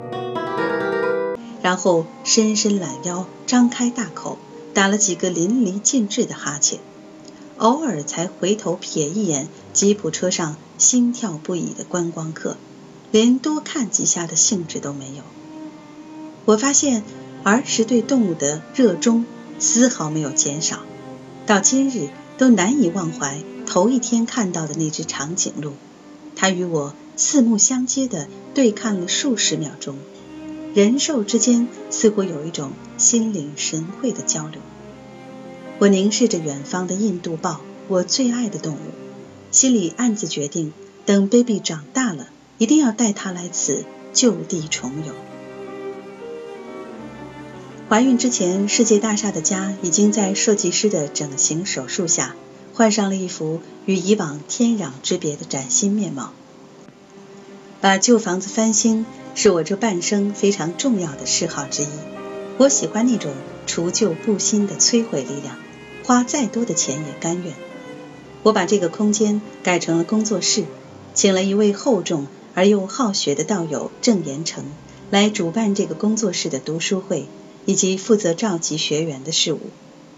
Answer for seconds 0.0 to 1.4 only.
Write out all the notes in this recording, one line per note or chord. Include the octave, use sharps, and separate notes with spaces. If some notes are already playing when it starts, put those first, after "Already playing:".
Already playing: B2 D3 A#3 D4
F#4
E4
G4
E3 G3 C#4 A#4
A#4
G4
A#4
B4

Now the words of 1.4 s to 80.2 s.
然后伸伸懒腰，张开大口，打了几个淋漓尽致的哈欠，偶尔才回头瞥一眼吉普车上心跳不已的观光客，连多看几下的兴致都没有。我发现。儿时对动物的热衷丝毫没有减少，到今日都难以忘怀头一天看到的那只长颈鹿。它与我四目相接的对看了数十秒钟，人兽之间似乎有一种心领神会的交流。我凝视着远方的印度豹，我最爱的动物，心里暗自决定，等 baby 长大了，一定要带它来此就地重游。怀孕之前，世界大厦的家已经在设计师的整形手术下换上了一副与以往天壤之别的崭新面貌。把旧房子翻新是我这半生非常重要的嗜好之一。我喜欢那种除旧布新的摧毁力量，花再多的钱也甘愿。我把这个空间改成了工作室，请了一位厚重而又好学的道友郑延成来主办这个工作室的读书会。以及负责召集学员的事务。